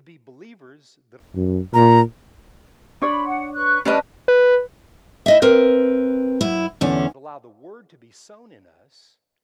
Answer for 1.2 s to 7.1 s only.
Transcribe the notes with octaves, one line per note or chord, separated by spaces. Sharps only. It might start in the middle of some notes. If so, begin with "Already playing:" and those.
F#2
A#2 A#5
D4 C#5 D5 B5 C6
F#5
B4 C#6 F#6
G3 C#4 D4 B4 D5 D#5 F#6
B4
E4 D#5 E5
C4 A#4 B4
F#2 E4
E2 D3 C#4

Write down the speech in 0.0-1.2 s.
be believers that